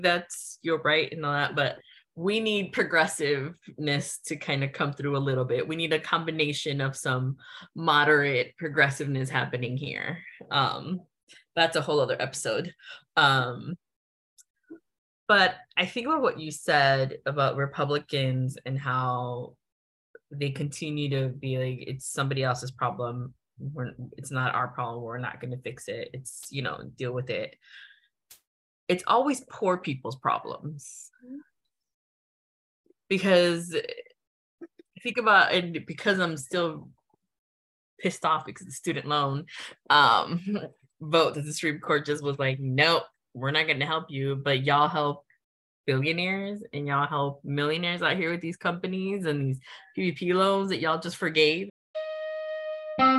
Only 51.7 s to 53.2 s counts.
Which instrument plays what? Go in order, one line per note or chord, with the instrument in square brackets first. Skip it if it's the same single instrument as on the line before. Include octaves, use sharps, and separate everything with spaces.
[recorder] D#5
[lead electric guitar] C4 [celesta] G5 E6